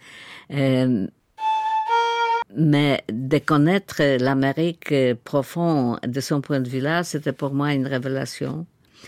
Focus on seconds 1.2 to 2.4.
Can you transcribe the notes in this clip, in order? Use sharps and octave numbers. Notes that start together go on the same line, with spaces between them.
A5
A#4